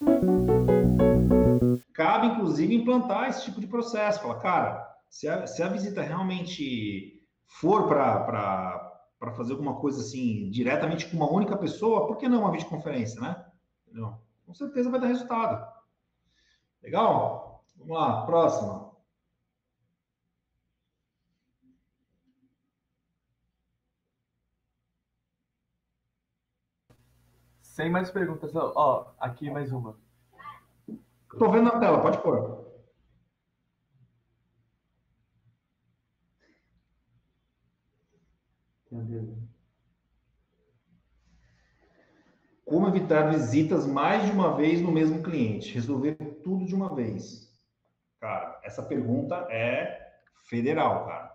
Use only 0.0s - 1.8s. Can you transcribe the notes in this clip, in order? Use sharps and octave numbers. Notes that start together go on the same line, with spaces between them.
D4
B3 C#4 E4
F#3
D4 F#4
B1
F#4 A4
B2
F#3 G#4 B4
B1
B2 A4 C#5
B1
B2 A4 C#5
B2
B2